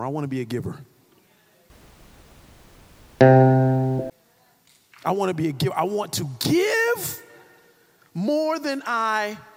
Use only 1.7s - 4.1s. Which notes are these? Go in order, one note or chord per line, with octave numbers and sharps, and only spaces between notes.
C3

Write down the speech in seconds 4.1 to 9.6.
I want to be a giver. I want to give more than I